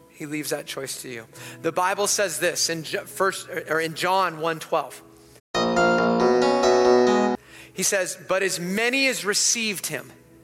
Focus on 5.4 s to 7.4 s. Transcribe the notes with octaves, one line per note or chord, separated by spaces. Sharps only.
A#1 D#5
A#1 F5
A#1
B2
C#4
B2 E5
B2
G#3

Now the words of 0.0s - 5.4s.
He leaves that choice to you. The Bible says this in first or in John 1:12.